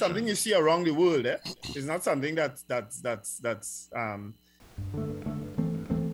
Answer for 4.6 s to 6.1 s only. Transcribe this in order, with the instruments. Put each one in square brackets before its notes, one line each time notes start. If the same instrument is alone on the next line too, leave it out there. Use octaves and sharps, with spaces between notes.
[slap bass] G2
D3 A3
G2
D3 A3
G2
E3 A3 C4
G2
E3 A3 C4